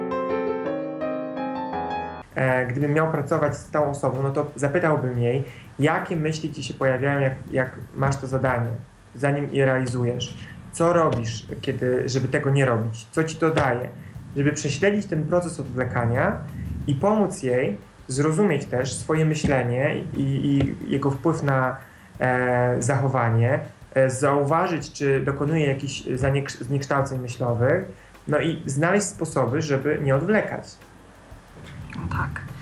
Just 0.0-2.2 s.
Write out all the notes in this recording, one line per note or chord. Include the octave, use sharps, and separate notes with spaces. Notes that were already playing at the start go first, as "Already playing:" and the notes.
Already playing: C3 F#3 C4 A4
C5
C4 A4
A4
D#3 C#5
C4 D#5
C4 G#5
A5
E2 G#5
G#5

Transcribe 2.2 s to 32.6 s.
gdybym miał pracować z tą osobą, no to zapytałbym jej, jakie myśli ci się pojawiają, jak, jak masz to zadanie, zanim je realizujesz. Co robisz, kiedy, żeby tego nie robić? Co ci to daje? Żeby prześledzić ten proces odwlekania i pomóc jej zrozumieć też swoje myślenie i, i jego wpływ na e, zachowanie, e, zauważyć, czy dokonuje jakichś zniekształceń myślowych, no i znaleźć sposoby, żeby nie odwlekać. Tak.